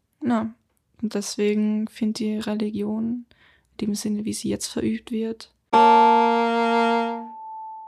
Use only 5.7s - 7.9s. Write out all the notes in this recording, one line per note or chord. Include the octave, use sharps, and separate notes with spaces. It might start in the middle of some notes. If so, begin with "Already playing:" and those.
A#3 A5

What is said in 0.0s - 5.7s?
Na, und deswegen finde die Religion, in dem Sinne, wie sie jetzt verübt wird,